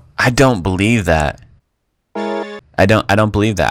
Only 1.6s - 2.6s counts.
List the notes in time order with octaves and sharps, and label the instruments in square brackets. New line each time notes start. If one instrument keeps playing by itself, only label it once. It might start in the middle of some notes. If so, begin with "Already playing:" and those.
[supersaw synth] G#3 C#5 A6 [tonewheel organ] E4 G#4 A#4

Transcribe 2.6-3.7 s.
I don't. I don't believe that.